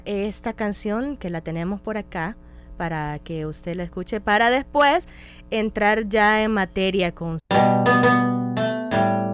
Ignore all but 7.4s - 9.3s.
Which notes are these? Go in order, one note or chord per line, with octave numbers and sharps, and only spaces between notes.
B2 G3
B3
B3
A3
A2 G3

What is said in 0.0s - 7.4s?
esta canción que la tenemos por acá para que usted la escuche, para después entrar ya en materia con